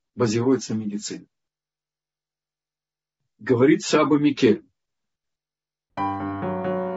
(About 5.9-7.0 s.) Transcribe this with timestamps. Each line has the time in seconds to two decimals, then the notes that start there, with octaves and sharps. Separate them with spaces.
5.97 G2 G5 B5
6.20 G2
6.42 F#3
6.64 F#3